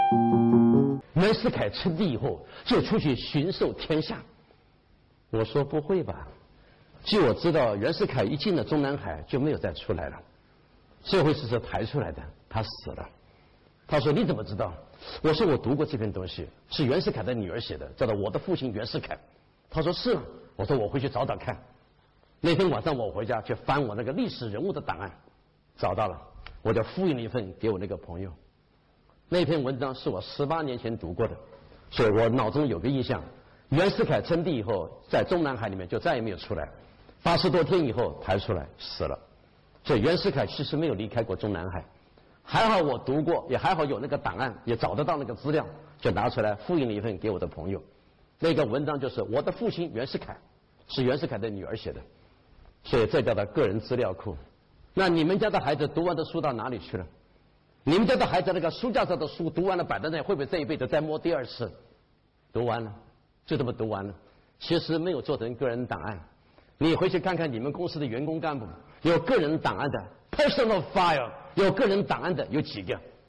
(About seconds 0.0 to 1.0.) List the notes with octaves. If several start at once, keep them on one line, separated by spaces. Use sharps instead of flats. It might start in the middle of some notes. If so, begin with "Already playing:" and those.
Already playing: G5
A#2
A#2
A#2
C#3